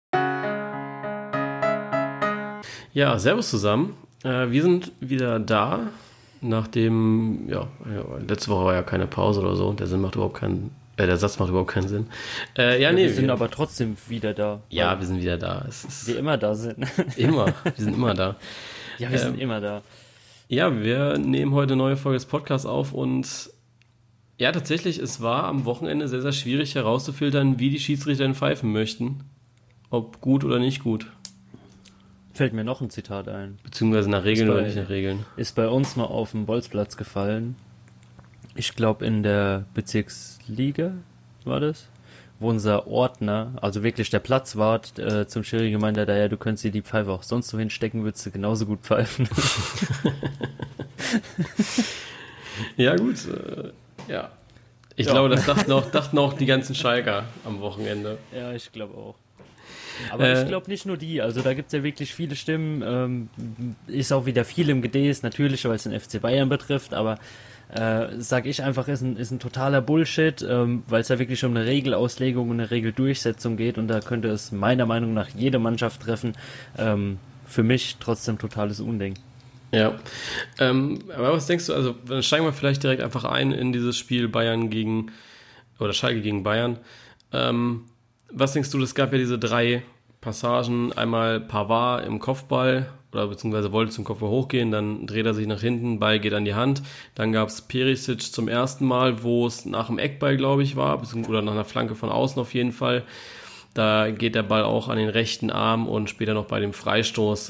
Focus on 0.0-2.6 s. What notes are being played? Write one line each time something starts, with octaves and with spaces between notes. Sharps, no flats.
C#3 F#4 F#5
G#3
C#3
G#3
C#3 D#5
G#3 E5
C#3 E5
G#3 D#5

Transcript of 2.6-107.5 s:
Ja, servus zusammen. Äh, wir sind wieder da, nachdem, ja, letzte Woche war ja keine Pause oder so. Der Sinn macht überhaupt keinen äh, der Satz macht überhaupt keinen Sinn. Äh, ja, nee. Wir sind wir, aber trotzdem wieder da. Ja, wir sind wieder da. Es wir immer da sind. Immer. Wir sind immer da. Ja, wir ähm, sind immer da. Ja, wir nehmen heute eine neue Folge des Podcasts auf und ja, tatsächlich, es war am Wochenende sehr, sehr schwierig herauszufiltern, wie die Schiedsrichter denn pfeifen möchten. Ob gut oder nicht gut. Fällt mir noch ein Zitat ein. Beziehungsweise nach Regeln bei, oder nicht nach Regeln. Ist bei uns mal auf dem Bolzplatz gefallen. Ich glaube in der Bezirksliga war das, wo unser Ordner, also wirklich der Platzwart, äh, zum Schiri gemeint hat, ja, du könntest dir die Pfeife auch sonst so hinstecken, würdest du genauso gut pfeifen. ja, gut. Äh, ja. Ich ja. glaube, das dachten auch, dachten auch die ganzen Schalker am Wochenende. Ja, ich glaube auch. Aber äh, ich glaube nicht nur die, also da gibt es ja wirklich viele Stimmen, ähm, ist auch wieder viel im Gedäß, natürlich, weil es den FC Bayern betrifft, aber äh, sag ich einfach, ist ein, ist ein totaler Bullshit, ähm, weil es ja wirklich um eine Regelauslegung und eine Regeldurchsetzung geht und da könnte es meiner Meinung nach jede Mannschaft treffen. Ähm, für mich trotzdem totales Unding. Ja, ähm, aber was denkst du, also dann steigen wir vielleicht direkt einfach ein in dieses Spiel Bayern gegen, oder Schalke gegen Bayern. Ähm, was denkst du, es gab ja diese drei Passagen, einmal Pavard im Kopfball, oder beziehungsweise wollte zum Kopf hochgehen, dann dreht er sich nach hinten, Ball geht an die Hand. Dann gab es Perisic zum ersten Mal, wo es nach dem Eckball, glaube ich, war, oder nach einer Flanke von außen auf jeden Fall. Da geht der Ball auch an den rechten Arm und später noch bei dem Freistoß,